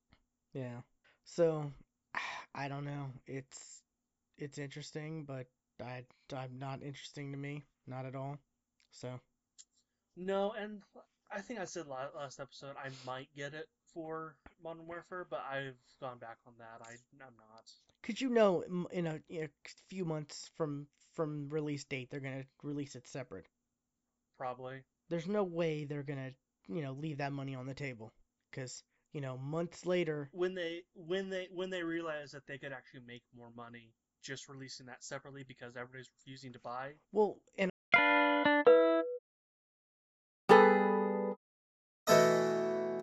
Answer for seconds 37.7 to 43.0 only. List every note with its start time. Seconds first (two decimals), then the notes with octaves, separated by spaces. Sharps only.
37.94 D4 B4 F5
38.45 D4
38.67 E4 B4
40.49 G3 B3 G#4 A4 B4
42.07 B2 E3 A3 A4 D#5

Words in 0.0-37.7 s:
Yeah. So I don't know. It's it's interesting, but I I'm not interesting to me, not at all. So No, and I think I said last episode I might get it for Modern Warfare, but I've gone back on that. I I'm not. Cause you know, in a, in a few months from from release date, they're gonna release it separate. Probably. There's no way they're gonna, you know, leave that money on the table. Cause you know, months later, when they when they when they realized that they could actually make more money just releasing that separately because everybody's refusing to buy well, and